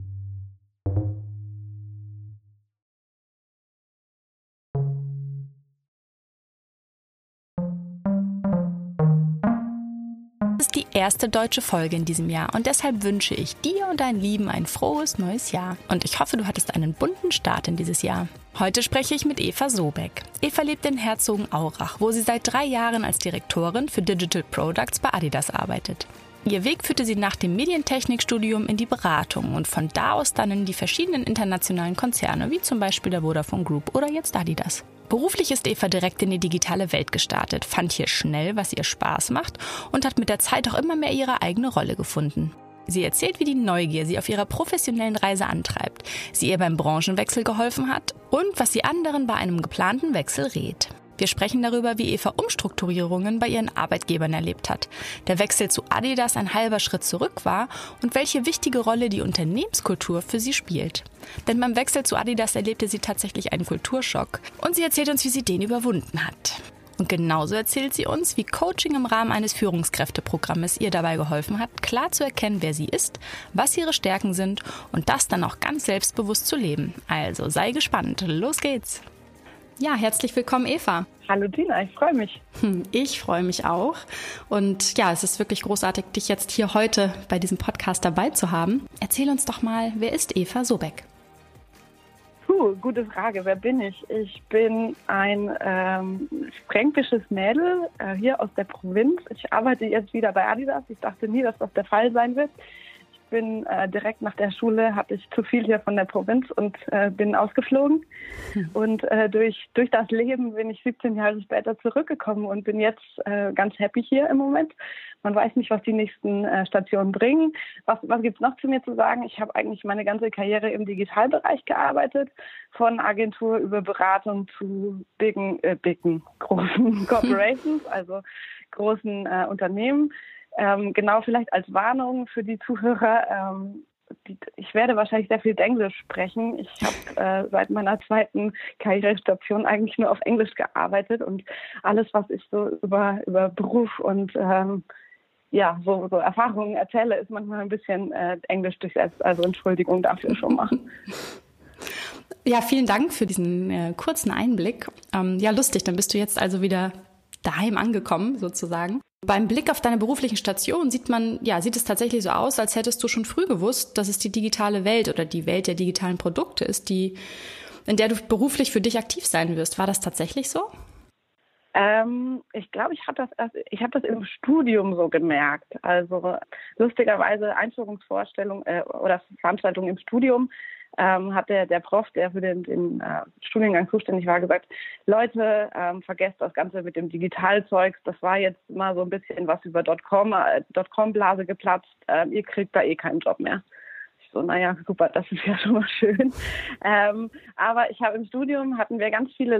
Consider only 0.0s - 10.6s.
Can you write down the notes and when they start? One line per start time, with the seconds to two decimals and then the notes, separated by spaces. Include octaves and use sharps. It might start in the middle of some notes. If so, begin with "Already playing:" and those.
Already playing: G2
0.86 G2
0.96 G#2
4.75 C#3
7.58 F3
8.06 G3
8.44 G3
8.53 F3
8.99 D#3
9.43 G#3
9.47 A#3
10.41 G#3